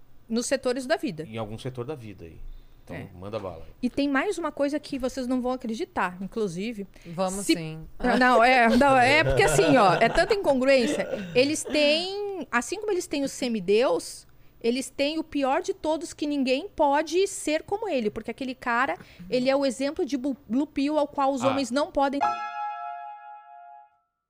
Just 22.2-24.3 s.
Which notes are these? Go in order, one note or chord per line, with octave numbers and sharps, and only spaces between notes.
F5 G#5 E6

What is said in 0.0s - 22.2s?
Nos setores da vida. em algum setor da vida aí. Então, É. manda bala. E tem mais uma coisa que vocês não vão acreditar, inclusive. Vamos Se- sim. Não, é, não, é porque assim, ó, é tanta incongruência. Eles têm, assim como eles têm o semideus, eles têm o pior de todos que ninguém pode ser como ele, porque aquele cara, ele é o exemplo de blue pill ao qual os Ah, homens não podem É